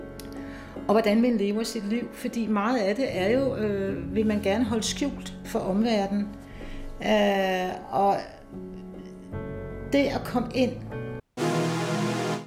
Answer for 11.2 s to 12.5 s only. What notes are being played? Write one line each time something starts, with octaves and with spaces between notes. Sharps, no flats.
B2 D#3 E3 G#3 F4